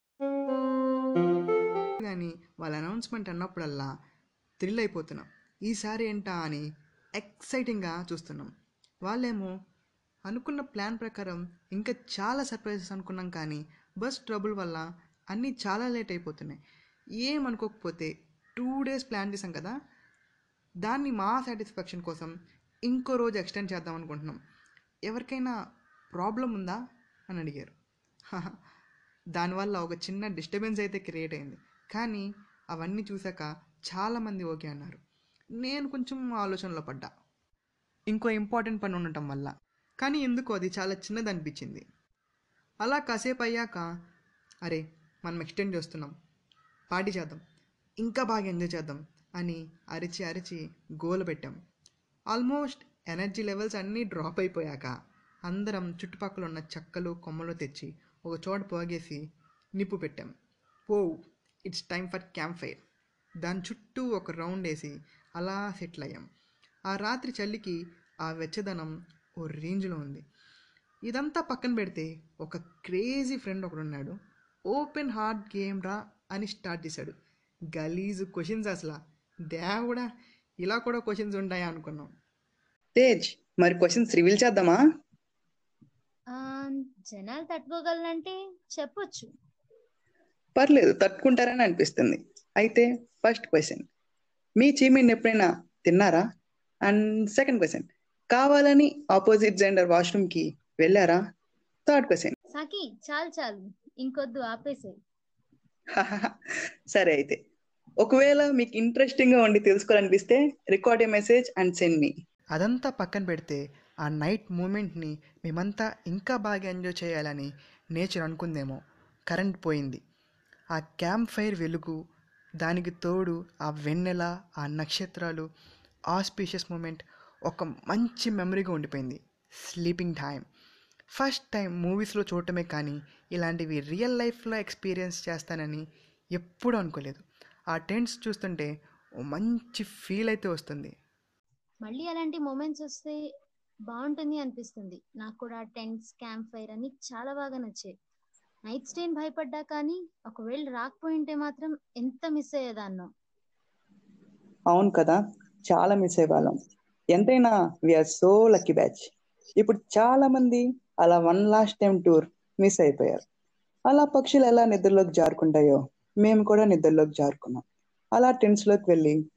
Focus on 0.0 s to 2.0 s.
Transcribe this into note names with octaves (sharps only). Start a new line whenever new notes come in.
C#4
C4
F3
A4
G4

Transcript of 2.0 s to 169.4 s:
కానీ వాళ్ళ అనౌన్స్మెంట్ అన్నప్పుడల్లా థ్రిల్ అయిపోతున్నాం. ఈసారి ఏంటా అని ఎక్సైటింగ్గా చూస్తున్నాం. వాళ్ళేమో అనుకున్న ప్లాన్ ప్రకారం ఇంకా చాలా సర్ప్రైజెస్ అనుకున్నాం కానీ బస్ ట్రబుల్ వల్ల అన్నీ చాలా లేట్ అయిపోతున్నాయి. ఏమనుకోకపోతే టూ డేస్ ప్లాన్ చేసాం కదా దాన్ని మా సాటిస్ఫాక్షన్ కోసం ఇంకో రోజు ఎక్స్టెండ్ చేద్దాం అనుకుంటున్నాం. ఎవరికైనా ప్రాబ్లం ఉందా? అని అడిగారు. దానివల్ల ఒక చిన్న డిస్టర్బెన్స్ అయితే క్రియేట్ అయింది. కానీ అవన్నీ చూశాక చాలామంది ఓకే అన్నారు. నేను కొంచెం ఆలోచనలో పడ్డా. ఇంకో ఇంపార్టెంట్ పని ఉండటం వల్ల. కానీ ఎందుకో అది చాలా చిన్నది అనిపించింది. అలా కాసేపు అయ్యాక అరే మనం ఎక్స్టెండ్ చేస్తున్నాం. పార్టీ చేద్దాం. ఇంకా బాగా ఎంజాయ్ చేద్దాం అని అరిచి అరిచి గోలు పెట్టాం. ఆల్మోస్ట్ ఎనర్జీ లెవెల్స్ అన్నీ డ్రాప్ అయిపోయాక అందరం చుట్టుపక్కల ఉన్న చెక్కలు కొమ్మలు తెచ్చి ఒక చోట పోగేసి నిప్పు పెట్టాం. పో it's time for camp fire. దాని చుట్టూ ఒక రౌండ్ వేసి అలా సెటిల్ అయ్యాం. ఆ రాత్రి చలికి ఆ వెచ్చదనం ఓ రేంజ్లో ఉంది. ఇదంతా పక్కన పెడితే ఒక క్రేజీ ఫ్రెండ్ ఒకడున్నాడు. ఓపెన్ హార్ట్ గేమ్ రా అని స్టార్ట్ చేశాడు. గలీజ్ క్వశ్చన్స్ అసలు. దేవుడా ఇలా కూడా క్వశ్చన్స్ ఉంటాయా అనుకున్నాం. తేజ్ మరి క్వశ్చన్స్ రివీల్ చేద్దామా? జనాలు తట్టుకోగలనంటే చెప్పొచ్చు. పర్లేదు తట్టుకుంటారని అనిపిస్తుంది. అయితే ఫస్ట్ క్వశ్చన్ మీ చీమీని ఎప్పుడైనా తిన్నారా? అండ్ సెకండ్ క్వశ్చన్ కావాలని ఆపోజిట్ జెండర్ వాష్రూమ్కి వెళ్ళారా? థర్డ్ క్వశ్చన్ సాకి చాలు చాలు. ఇంకొద్దు ఆపేసే. సరే అయితే. ఒకవేళ మీకు ఇంట్రెస్టింగ్గా ఉండి తెలుసుకోవాలనిపిస్తే record a message and send me అదంతా పక్కన పెడితే ఆ నైట్ మూమెంట్ని మేమంతా ఇంకా బాగా ఎంజాయ్ చేయాలని నేచర్ అనుకుందేమో. కరెంట్ పోయింది. ఆ క్యాంప్ ఫైర్ వెలుగు దానికి తోడు ఆ వెన్నెల ఆ నక్షత్రాలు ఆస్పీషియస్ మూమెంట్ ఒక మంచి మెమరీగా ఉండిపోయింది. స్లీపింగ్ టైం ఫస్ట్ టైం మూవీస్లో చూడటమే కానీ ఇలాంటివి రియల్ లైఫ్లో ఎక్స్పీరియన్స్ చేస్తానని ఎప్పుడూ అనుకోలేదు. ఆ టెంట్స్ చూస్తుంటే ఓ మంచి ఫీల్ అయితే వస్తుంది. మళ్ళీ అలాంటి మూమెంట్స్ వస్తే బాగుంటుంది అనిపిస్తుంది. నాకు కూడా టెంట్స్ క్యాంప్ ఫైర్ అని చాలా బాగా నచ్చాయి. నైట్ స్టేన్ భయపడ్డా కానీ ఒకవేళ రాకపోయింటే మాత్రం ఎంత మిస్ అయ్యేదాన్నో. అవును కదా చాలా మిస్ అయ్యేవాళ్ళం. ఎంతైనా విఆర్ సో లక్కీ బ్యాచ్ ఇప్పుడు చాలా మంది అలా one last time tour miss అయిపోయారు. అలా పక్షులు ఎలా నిద్రలోకి జారుకుంటాయో మేము కూడా నిద్రలోకి జారుకున్నాం. అలా టెంట్స్లోకి వెళ్ళి